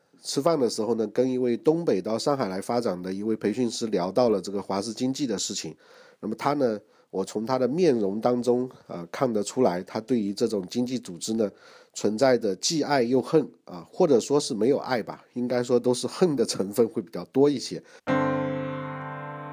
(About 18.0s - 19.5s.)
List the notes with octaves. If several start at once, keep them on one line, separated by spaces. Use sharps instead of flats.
G2 D3 C4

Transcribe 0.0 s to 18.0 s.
吃饭的时候呢，跟一位东北到上海来发展的一位培训师聊到了这个华师经济的事情。那么他呢，我从他的面容当中啊看得出来，他对于这种经济组织呢存在着既爱又恨啊，或者说是没有爱吧，应该说都是恨的成分会比较多一些。